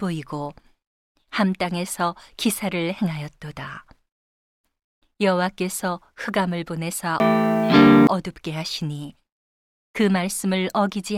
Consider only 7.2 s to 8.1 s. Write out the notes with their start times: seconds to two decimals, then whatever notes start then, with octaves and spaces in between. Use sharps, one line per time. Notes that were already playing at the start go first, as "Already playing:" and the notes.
Already playing: E3 A3 E4 G4
7.70 F2 D3 G3 A#3